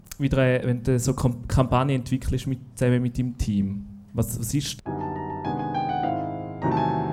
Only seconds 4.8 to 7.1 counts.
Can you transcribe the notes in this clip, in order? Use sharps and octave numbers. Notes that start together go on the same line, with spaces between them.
F#2 D3 G3 B3 D#4 G#5
A5
A#5
A5
C3 D#3 G#3 B3 D4 G#5
G#5
G5
F#5
G#2 D#3 G#3 C4 E4 F5
E2 C3 D#3 F#3 A3 A#5
A5
G#5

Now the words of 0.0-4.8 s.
wieder wenn du so eine Kampagne entwickelst mit, zusammen mit deinem Team, was, was, ist